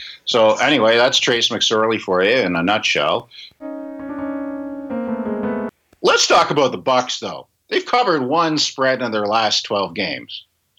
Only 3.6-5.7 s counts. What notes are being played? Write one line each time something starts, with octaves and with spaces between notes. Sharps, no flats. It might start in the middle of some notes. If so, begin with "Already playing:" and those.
Already playing: C#4 D#4
C#4
D4
C#4 D#4
A#3 C4
A3 B3
G#3 A#3
A3 B3